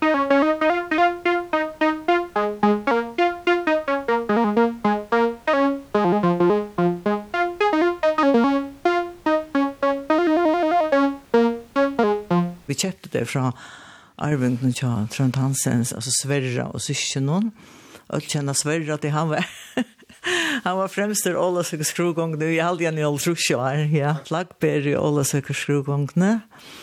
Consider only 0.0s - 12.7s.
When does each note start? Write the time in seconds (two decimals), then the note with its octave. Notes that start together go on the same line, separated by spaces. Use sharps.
0.02 D#4
0.14 C#4
0.30 C#4
0.42 D#4
0.61 D#4
0.70 F4
0.91 D#4
0.98 F4
1.25 F4
1.53 D#4
1.81 D#4
2.08 F4
2.36 G#3
2.63 G#3
2.87 C#4
2.91 A#3
3.18 F4
3.47 F4
3.67 D#4
3.88 C#4
4.08 A#3
4.29 G#3
4.36 A#3
4.44 G#3
4.57 A#3
4.84 G#3
5.12 A#3
5.47 D#4
5.53 C#4
5.94 G#3
6.04 F3
6.12 G#3
6.23 F3
6.40 F3
6.50 G#3
6.78 F3
7.06 G#3
7.34 F4
7.60 G#4
7.73 D#4
7.81 F4
8.03 D#4
8.18 D#4
8.23 C#4
8.34 A#3
8.44 C#4
8.85 F4
9.26 D#4
9.55 C#4
9.82 C#4
10.10 D#4
10.18 F4
10.27 D#4
10.37 F4
10.45 D#4
10.54 F4
10.63 D#4
10.71 F4
10.80 D#4
10.92 C#4
11.34 A#3
11.76 C#4
11.99 A#3
12.03 G#3
12.30 F3